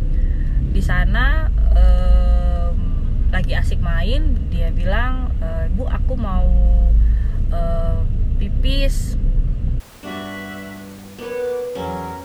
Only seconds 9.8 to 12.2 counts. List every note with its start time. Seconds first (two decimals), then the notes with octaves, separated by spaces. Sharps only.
10.03 G2 G3 B3 D4 F#4 E5 C#6 F#6
11.18 B3 A#4 B4 C#5 F#5 D6
11.75 E2 F#3 C#4 A#4